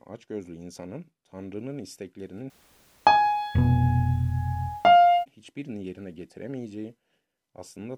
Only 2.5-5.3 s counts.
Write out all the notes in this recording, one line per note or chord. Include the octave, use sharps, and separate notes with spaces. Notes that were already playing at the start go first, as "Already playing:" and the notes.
G#5
F1 B2
F5